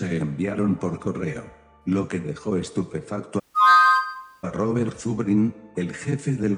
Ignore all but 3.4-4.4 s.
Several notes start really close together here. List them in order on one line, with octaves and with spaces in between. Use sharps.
D#6 C6 G6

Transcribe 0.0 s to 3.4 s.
se enviaron por correo. Lo que dejó estupefacto